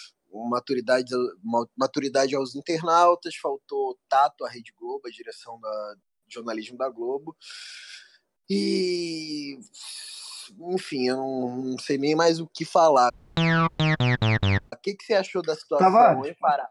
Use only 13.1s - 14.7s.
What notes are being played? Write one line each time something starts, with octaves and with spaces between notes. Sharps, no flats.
E3
D#3
B2
A2
G2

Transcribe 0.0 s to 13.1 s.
maturidade, maturidade aos internautas, faltou tato à Rede Globo, a direção da jornalismo da Globo. E enfim, eu não, não, sei nem mais o que falar.